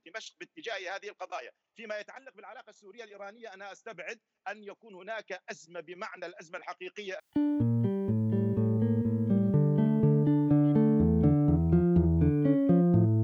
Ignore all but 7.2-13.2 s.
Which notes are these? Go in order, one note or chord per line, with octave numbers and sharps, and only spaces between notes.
D4
A#2
G3
A2
G3
A2
A#3
A2
G3
D3
A3
D3
D4
D3
A3
E2
D3
E2
F3
E2
D3
C#4
F3
A2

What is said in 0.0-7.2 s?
دمشق باتجاه هذه القضايا، فيما يتعلق بالعلاقة السورية الإيرانية أنا أستبعد أن يكون هناك أزمة بمعنى الأزمة الحقيقية